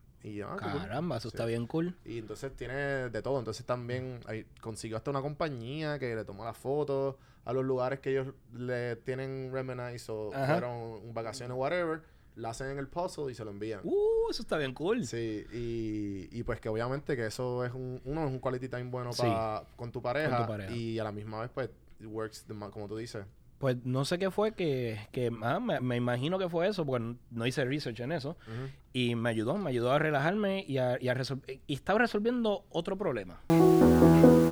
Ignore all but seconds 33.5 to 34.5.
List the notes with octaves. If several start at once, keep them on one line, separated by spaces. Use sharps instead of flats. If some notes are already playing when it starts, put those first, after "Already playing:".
Already playing: E3
F#4
E2
E3
B3